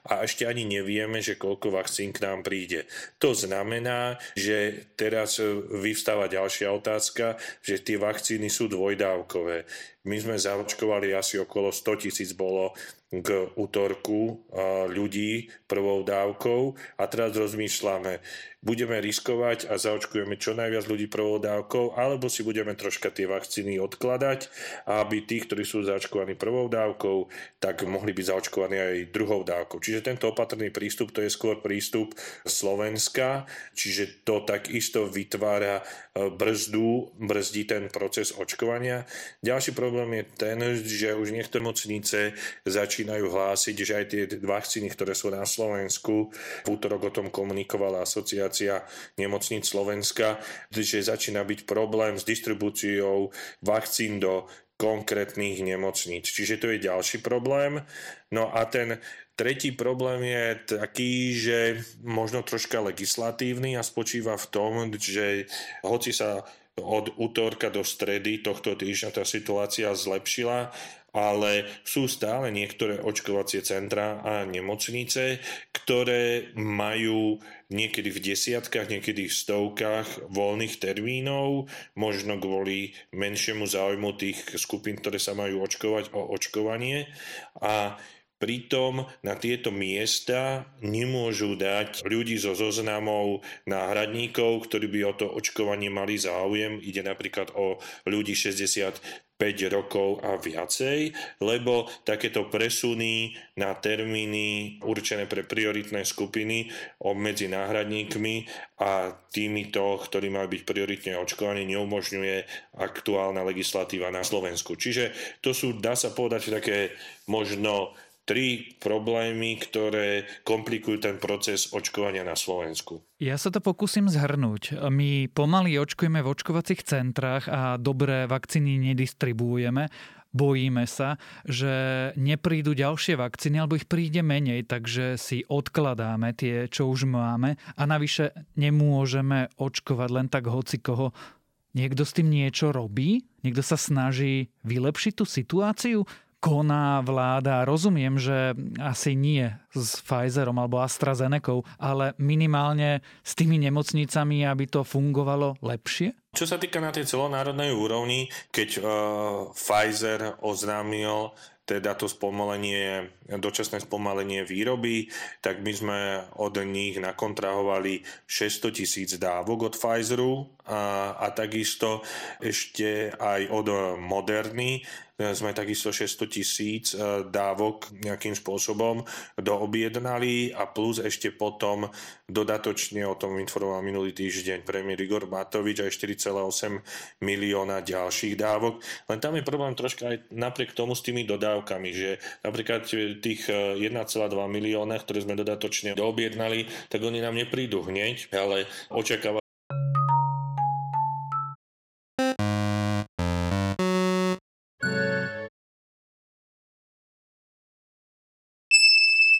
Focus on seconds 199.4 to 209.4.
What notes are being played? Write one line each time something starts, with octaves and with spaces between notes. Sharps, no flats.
C#3
D#6
A#5
G#5
A5
E6
C4
G#2
F2
G2
F#3
F#3
G#2 C3 F#3 A4 C#5 F#6
E7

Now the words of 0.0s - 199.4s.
a ešte ani nevieme, že koľko vakcín k nám príde. To znamená, že teraz vyvstáva ďalšia otázka, že tie vakcíny sú dvojdávkové. My sme zaočkovali asi okolo 100 tisíc bolo k útorku ľudí prvou dávkou a teraz rozmýšľame, budeme riskovať a zaočkujeme čo najviac ľudí prvou dávkou, alebo si budeme troška tie vakcíny odkladať, aby tí, ktorí sú zaočkovaní prvou dávkou, tak mohli byť zaočkovaní aj druhou dávkou. Čiže tento opatrný prístup to je skôr prístup Slovenska, čiže to takisto vytvára e, brzdu, brzdí ten proces očkovania. Ďalší problém je ten, že už niektoré mocnice začínajú hlásiť, že aj tie vakcíny, ktoré sú na Slovensku, v útorok o tom komunikovala asociácia nemocníc Slovenska, že začína byť problém s distribúciou vakcín do konkrétnych nemocníc. Čiže to je ďalší problém. No a ten tretí problém je taký, že možno troška legislatívny a spočíva v tom, že hoci sa od útorka do stredy tohto týždňa tá situácia zlepšila, ale sú stále niektoré očkovacie centra a nemocnice, ktoré majú niekedy v desiatkách, niekedy v stovkách voľných termínov, možno kvôli menšiemu záujmu tých skupín, ktoré sa majú očkovať o očkovanie. A Pritom na tieto miesta nemôžu dať ľudí so zoznamov náhradníkov, ktorí by o to očkovanie mali záujem. Ide napríklad o ľudí 65 rokov a viacej, lebo takéto presuny na termíny určené pre prioritné skupiny medzi náhradníkmi a týmito, ktorí majú byť prioritne očkovaní, neumožňuje aktuálna legislatíva na Slovensku. Čiže to sú, dá sa povedať, také možno tri problémy, ktoré komplikujú ten proces očkovania na Slovensku. Ja sa to pokúsim zhrnúť. My pomaly očkujeme v očkovacích centrách a dobré vakcíny nedistribuujeme. Bojíme sa, že neprídu ďalšie vakcíny, alebo ich príde menej, takže si odkladáme tie, čo už máme. A navyše nemôžeme očkovať len tak hoci koho. Niekto s tým niečo robí? Niekto sa snaží vylepšiť tú situáciu? Koná vláda. Rozumiem, že asi nie s Pfizerom alebo AstraZeneca, ale minimálne s tými nemocnicami, aby to fungovalo lepšie? Čo sa týka na tej celonárodnej úrovni, keď uh, Pfizer oznámil teda to spomalenie, dočasné spomalenie výroby, tak my sme od nich nakontrahovali 600 tisíc dávok od Pfizeru a, a takisto ešte aj od Moderny sme takisto 600 tisíc e, dávok nejakým spôsobom doobjednali a plus ešte potom dodatočne o tom informoval minulý týždeň premiér Igor Matovič aj 4,8 milióna ďalších dávok. Len tam je problém troška aj napriek tomu s tými dodávkami, že napríklad tých 1,2 e, milióna, ktoré sme dodatočne doobjednali, tak oni nám neprídu hneď, ale očakáva